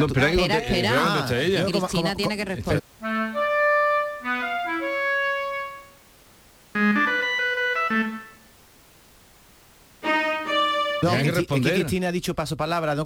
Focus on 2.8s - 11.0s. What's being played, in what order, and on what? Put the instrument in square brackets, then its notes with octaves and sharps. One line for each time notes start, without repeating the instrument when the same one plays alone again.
[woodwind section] A3
D5
B3
F5
E4
C#5
[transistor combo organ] G#3
D4
B4
B5
B4
B4
E5
A3
[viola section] D#4
D5